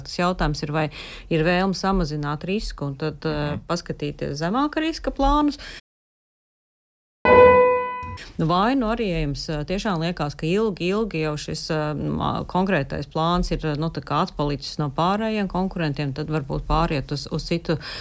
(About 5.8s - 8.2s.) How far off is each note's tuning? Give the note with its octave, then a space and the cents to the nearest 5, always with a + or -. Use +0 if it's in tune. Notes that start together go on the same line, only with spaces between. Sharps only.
B4 +15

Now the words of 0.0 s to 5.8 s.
tas jautājums ir, vai ir vēlme samazināt risku un tad uh, paskatīties zemāka riska plānus,